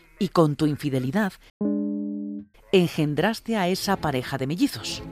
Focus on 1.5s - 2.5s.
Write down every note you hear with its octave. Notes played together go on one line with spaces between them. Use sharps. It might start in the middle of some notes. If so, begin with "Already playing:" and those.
G#3 D4